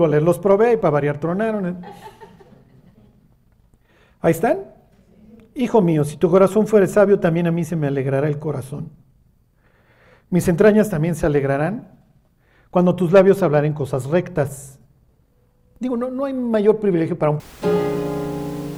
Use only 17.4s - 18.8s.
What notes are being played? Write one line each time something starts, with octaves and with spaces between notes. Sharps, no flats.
D#2 D3 F3 C#4 G#4